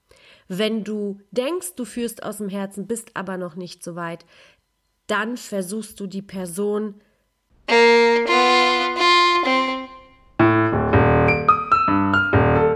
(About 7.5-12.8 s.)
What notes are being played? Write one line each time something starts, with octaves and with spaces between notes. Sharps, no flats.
A#3
B3 F4
F4
C4
A2
D1
D#1
D7
D#6
E6
G2
F6
D#1
A4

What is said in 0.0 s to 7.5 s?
Wenn du denkst, du führst aus dem Herzen, bist aber noch nicht so weit, dann versuchst du die Person